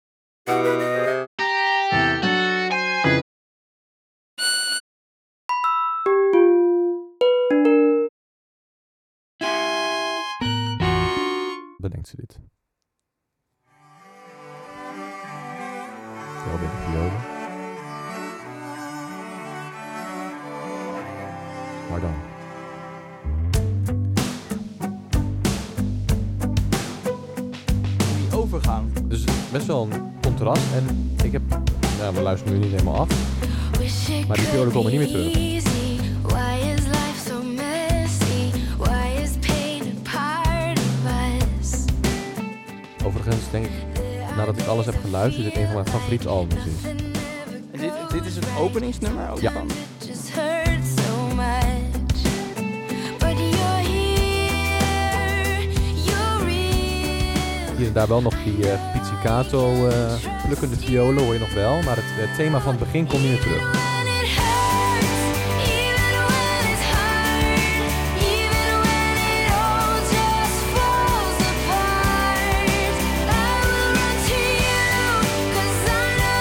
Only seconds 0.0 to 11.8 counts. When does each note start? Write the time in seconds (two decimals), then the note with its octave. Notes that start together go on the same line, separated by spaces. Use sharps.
0.48 B2 E4 G4 F#5
0.64 B4
0.79 D#5
0.93 G4 G#4 C5
1.06 C3
1.39 G4 A#5
1.92 E2 C3 A4
2.23 F#3 D4 F#4 A4
2.72 C5 G#5
3.04 F2 C#3 E4 G#4 B4
4.41 F#6
5.49 B5
5.64 E6
6.06 G4
6.33 F4
7.21 B4
7.51 D4
7.65 A#4
9.41 E4 G4 G#5 C6
10.41 A2 B3 A#4 F#6
10.80 A1 F2 E3 F4 F#4 A#4 C#6
11.17 D4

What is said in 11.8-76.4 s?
bedenkt ze dit? Bij de violen. Maar dan... overgang. Dus best wel een contrast. En ik heb... Nou, we luisteren nu niet helemaal af. Maar die violen could komen niet meer terug. is is? Overigens denk ik, nadat ik alles heb geluisterd, dit een van mijn favoriete albums is. En dit, dit is het openingsnummer ook Ja. van. Hier en daar wel nog die eh, pizzicato eh plukkende violen, hoor je nog wel. Maar het, thema van het begin komt meer terug.